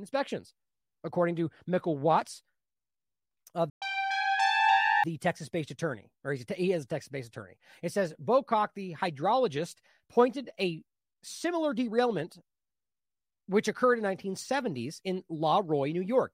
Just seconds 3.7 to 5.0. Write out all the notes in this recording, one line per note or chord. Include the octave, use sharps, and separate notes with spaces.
G5
G#5
A5
A#5